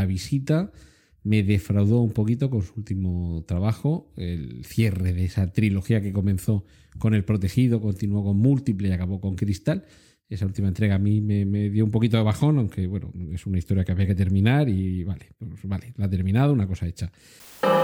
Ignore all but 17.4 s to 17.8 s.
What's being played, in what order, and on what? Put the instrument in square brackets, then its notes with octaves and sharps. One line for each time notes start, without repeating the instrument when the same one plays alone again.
[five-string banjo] E3 G3 C4 C5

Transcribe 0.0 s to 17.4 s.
visita. Me defraudó un poquito con su último trabajo, el cierre de esa trilogía que comenzó con El Protegido, continuó con Múltiple y acabó con Cristal. Esa última entrega a mí me, me, dio un poquito de bajón, aunque bueno, es una historia que había que terminar y vale, pues vale, la ha terminado, una cosa hecha.